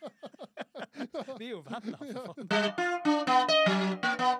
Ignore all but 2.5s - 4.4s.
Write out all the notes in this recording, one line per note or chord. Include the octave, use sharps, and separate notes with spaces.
G3
F4
D4
B3
D#5
F#3
A#3
B3